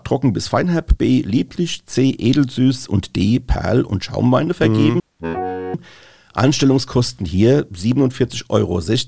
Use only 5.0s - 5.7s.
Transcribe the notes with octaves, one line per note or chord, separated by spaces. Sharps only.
E2
F#2 F#4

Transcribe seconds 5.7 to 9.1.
Mhm. Anstellungskosten hier 47,60 Euro